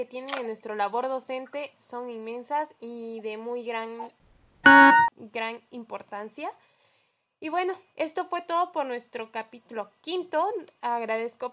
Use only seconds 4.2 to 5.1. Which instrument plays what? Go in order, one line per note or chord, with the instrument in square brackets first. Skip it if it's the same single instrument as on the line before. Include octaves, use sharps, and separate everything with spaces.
[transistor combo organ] C#4 [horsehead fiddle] A#5 [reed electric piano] F#6